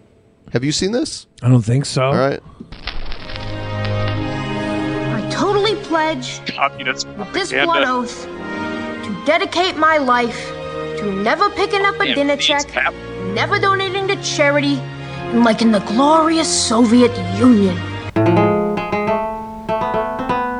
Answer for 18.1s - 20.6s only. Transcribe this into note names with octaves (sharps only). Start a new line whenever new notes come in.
A2
F3
G#3
G#3
G#3
A3
A3
B3
A3
C4
B3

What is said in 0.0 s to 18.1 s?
Have you seen this? I don't think so. All right. I totally pledge Communist with this propaganda. one oath to dedicate my life to never picking up a Damn, dinner James check, Pap. never donating to charity, and like in the glorious Soviet Union,